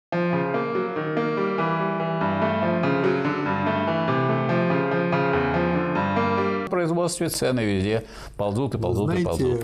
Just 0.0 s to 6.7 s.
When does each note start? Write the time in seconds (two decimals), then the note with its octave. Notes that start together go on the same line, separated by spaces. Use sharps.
0.12 F3
0.33 C#3
0.54 A#3
0.75 F#3
0.96 D#3
1.17 A#3
1.37 G3
1.58 E3
1.79 G3
2.00 E3
2.21 G2
2.42 A3
2.62 F3
2.83 C#3
3.04 F#3
3.25 D3
3.46 G2
3.66 A3
3.87 E3
4.08 C3
4.29 A3
4.49 F3
4.70 C#3
4.91 F3
5.12 C#3
5.33 E2
5.54 F3
5.74 D3
5.95 G2
6.16 A#3
6.37 G3